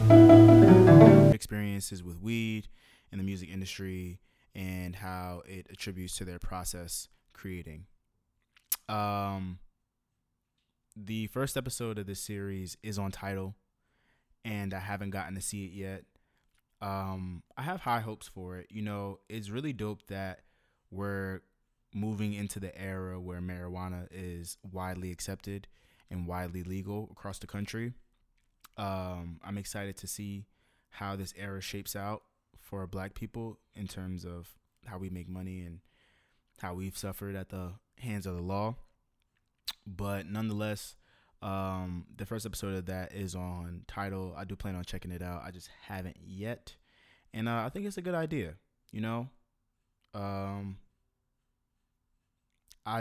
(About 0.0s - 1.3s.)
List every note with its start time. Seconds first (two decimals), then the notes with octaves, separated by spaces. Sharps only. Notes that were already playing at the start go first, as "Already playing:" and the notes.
Already playing: A2
0.10 B3 E4
0.29 A2 E4
0.48 B3 E4
0.62 G3
0.68 A2 F#3
0.87 D3 E3
1.01 A3
1.06 G3 C4